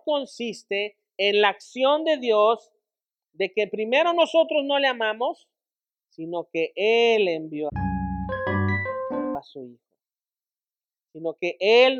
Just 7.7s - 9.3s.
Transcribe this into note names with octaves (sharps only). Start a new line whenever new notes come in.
C2 F#2 G#5
C5 G#6
G2 F#4 D5 B5 G#6
B6
C5
B3 D4 C5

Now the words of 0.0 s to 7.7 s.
consiste en la acción de Dios de que primero nosotros no le amamos, sino que Él envió